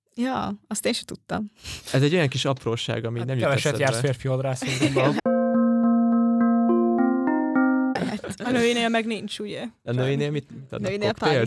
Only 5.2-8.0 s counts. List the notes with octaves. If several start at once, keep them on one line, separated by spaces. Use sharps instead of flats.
A#3 C5
A#3
A#3
A#3
A#3
F4
C4
D#4
C4